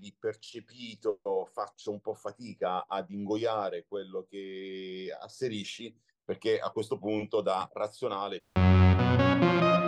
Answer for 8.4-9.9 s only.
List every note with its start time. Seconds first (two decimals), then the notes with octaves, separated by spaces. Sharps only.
8.56 F#2
8.99 B2
9.19 C#4
9.42 F3
9.62 D#5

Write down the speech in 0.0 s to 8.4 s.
di percepito faccio un po' fatica ad ingoiare quello che asserisci perché a questo punto da razionale